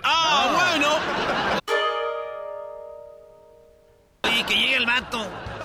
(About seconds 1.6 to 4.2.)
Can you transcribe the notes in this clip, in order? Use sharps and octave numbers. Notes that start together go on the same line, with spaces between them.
G#4 A#4 D5 D#5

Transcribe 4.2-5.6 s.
Oye, que llegue el vato.